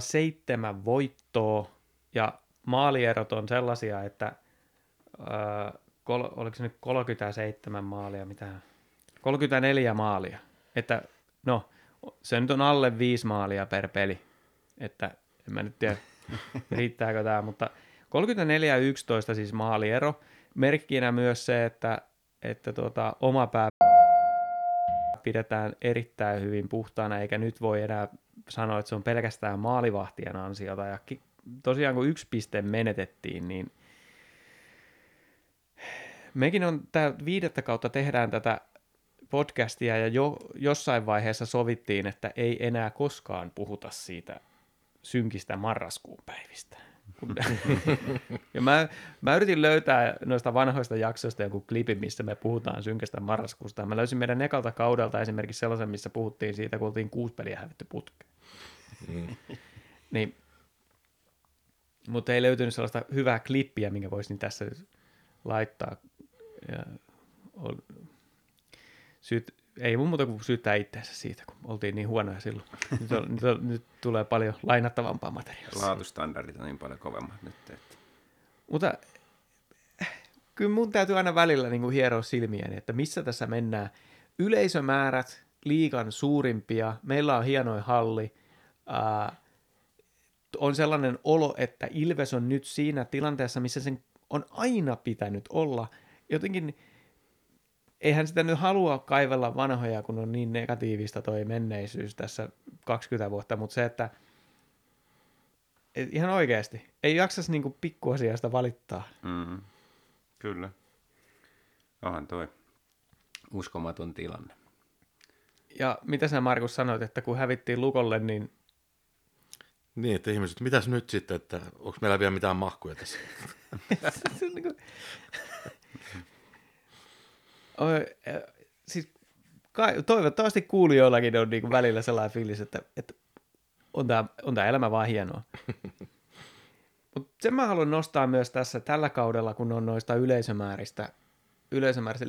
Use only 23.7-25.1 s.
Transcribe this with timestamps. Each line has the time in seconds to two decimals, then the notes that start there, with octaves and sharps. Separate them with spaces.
23.81 F5